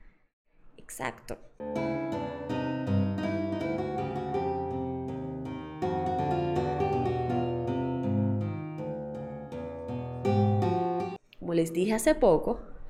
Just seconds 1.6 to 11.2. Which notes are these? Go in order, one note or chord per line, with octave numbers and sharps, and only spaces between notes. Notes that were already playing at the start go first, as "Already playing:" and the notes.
Already playing: D2 D3
C#3 E4
E2 D4
C3 D#4
G2 D#4
D#4
E3 E4
D#4
D2 E4
F#4
C#3 G4
F#4
F2 G4
C3
D#2
D#3
F2 F#4
F#4
D3
F4
E2 F#4
G4
B2
F#4
E2 F4
C3
G#2
D#3
D2
C#3
E2
B2
G#2 G4
F3 F#4
G4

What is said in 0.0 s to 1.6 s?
Exacto.